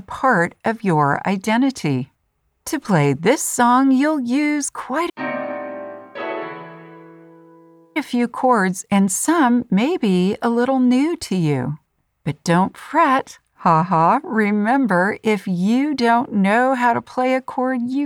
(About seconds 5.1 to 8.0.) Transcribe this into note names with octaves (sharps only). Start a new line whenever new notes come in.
A2 G3 C4 D#4 D5 F#5
E4 F#4 G#4 A4 B4 C#5
E3